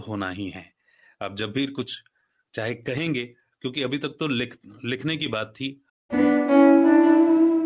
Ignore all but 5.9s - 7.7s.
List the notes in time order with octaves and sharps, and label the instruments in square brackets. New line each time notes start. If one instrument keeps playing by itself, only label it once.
[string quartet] B3 [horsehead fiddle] D4
[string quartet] C#4 [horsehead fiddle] E4
[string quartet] D4